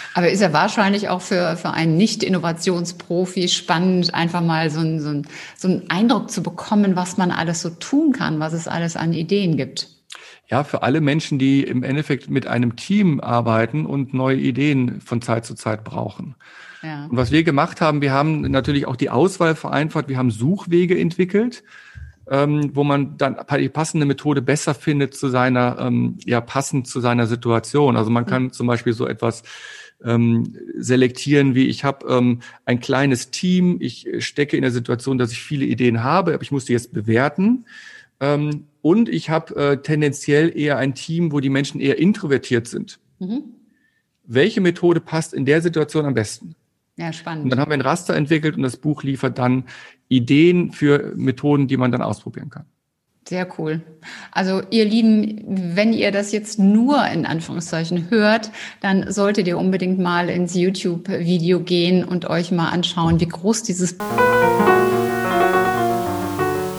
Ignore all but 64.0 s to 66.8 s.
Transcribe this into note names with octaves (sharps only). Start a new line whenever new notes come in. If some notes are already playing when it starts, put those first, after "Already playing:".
Already playing: G#3
A#2
B4
A#2
B4
F3 A#4
G#3
F#4
A#2
A#2
A#2
F#3
F4
F#3 F#4
F#4
A#2
F#4
A#2 F4
F#3
G2
G2
D3 F#4
F#3